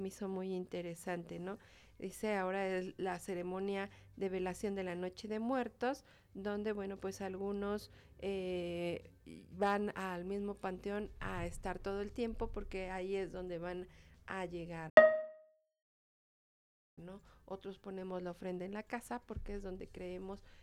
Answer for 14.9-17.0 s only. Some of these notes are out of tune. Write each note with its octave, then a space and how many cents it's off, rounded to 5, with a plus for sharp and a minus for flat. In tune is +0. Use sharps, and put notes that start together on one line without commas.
D#5 +10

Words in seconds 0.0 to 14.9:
me hizo muy interesante, ¿no? Dice ahora es la ceremonia de velación de la Noche de Muertos, donde bueno, pues algunos eh, van al mismo panteón a estar todo el tiempo porque ahí es donde van a llegar,